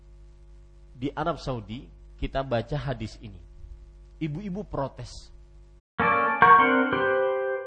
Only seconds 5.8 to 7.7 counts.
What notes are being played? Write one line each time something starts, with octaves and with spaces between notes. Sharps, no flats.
A#3 C#4 A4 D5
A#4 F#5 A#5 C#6 G6
C4 D4 A#4 F#5 C6
G4 B4 C5